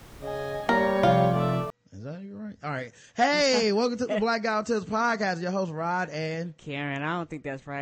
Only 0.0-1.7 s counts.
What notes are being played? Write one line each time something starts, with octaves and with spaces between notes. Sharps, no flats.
C#3 D#5 G#5
G3 A#3 A#4 C#5
C3 F3 F4
A3 D5 E5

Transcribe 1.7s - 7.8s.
Is that you right? All right. Hey, welcome to the Black Guy Tips podcast. Your host Rod and Karen, I don't think that's right.